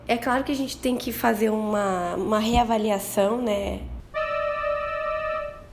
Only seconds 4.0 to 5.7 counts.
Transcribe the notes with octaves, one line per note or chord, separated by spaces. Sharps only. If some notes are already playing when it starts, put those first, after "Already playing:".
D5 D#5 E6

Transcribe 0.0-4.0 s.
é claro que a gente tem que fazer uma, uma reavaliação, né,